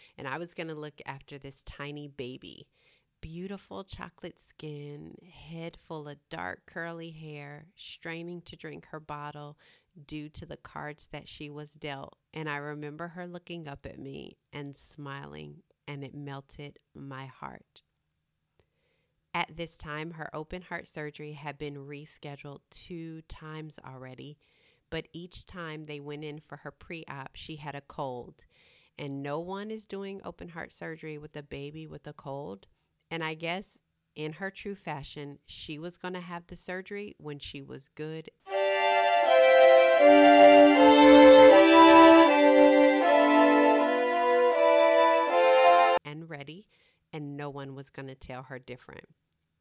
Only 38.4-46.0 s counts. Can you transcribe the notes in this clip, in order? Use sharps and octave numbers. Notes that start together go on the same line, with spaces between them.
G4 D5 F5 A5
C4 F4 C5 E5 G5
D4 G4 D5 F5
D4 A4 C5
E4 G4 D5 A5
D4 G4 C5
B3 D4 F4 A4 E5
B3 F4 B4
E4 B4 D5 A5
C4 F4 A4